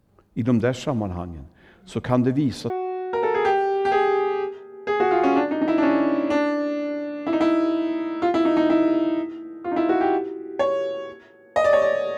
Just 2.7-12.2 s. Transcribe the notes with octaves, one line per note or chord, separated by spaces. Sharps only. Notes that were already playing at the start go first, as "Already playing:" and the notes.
Already playing: F#4
A#4
A4
G#4
G4
G4
G#4
G#4
F#4
F4
C#4
D4
D#4
D#4
E4
D4
C#4
D4
E4
D#4
E4
F4
E4
D#4
D#4
E4
F4
D#4
E4
F#4
G4
C#5
D#5
D5
C#5
D5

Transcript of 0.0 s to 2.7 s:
i de där sammanhangen, så kan det visa